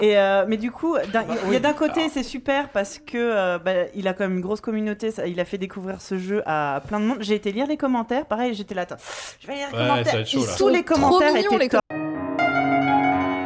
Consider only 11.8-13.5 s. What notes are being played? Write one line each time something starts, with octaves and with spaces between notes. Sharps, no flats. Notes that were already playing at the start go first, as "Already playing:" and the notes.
D#3 D#5
F#2
C#3 F5
F#5
C#3
F5
F#5
F#2 G#5
F#5
F#2
F#5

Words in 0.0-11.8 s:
Et euh, mais du coup, d'un- il y a d'un côté c'est super parce que euh, bah, il a quand même une grosse communauté. ça- il a fait découvrir ce jeu à plein de monde. J'ai été lire les commentaires. Pareil, j'étais là. Attends, je vais lire les Ouais, commentaires. chaud, là. Tous les commentaires Trop les top.